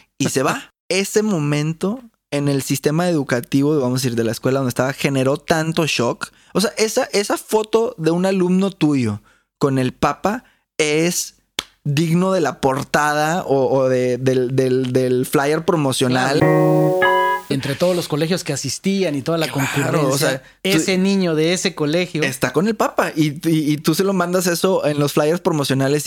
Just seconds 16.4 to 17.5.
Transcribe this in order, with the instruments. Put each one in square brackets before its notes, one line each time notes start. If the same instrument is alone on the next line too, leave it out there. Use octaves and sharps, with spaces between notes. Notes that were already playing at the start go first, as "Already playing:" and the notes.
[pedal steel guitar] D#3 [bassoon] F#3
[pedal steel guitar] G#4 B5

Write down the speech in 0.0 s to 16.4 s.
y se va. Ese momento en el sistema educativo, vamos a decir, de la escuela donde estaba, generó tanto shock. O sea, esa, esa foto de un alumno tuyo con el Papa es digno de la portada o, de, del, flyer promocional.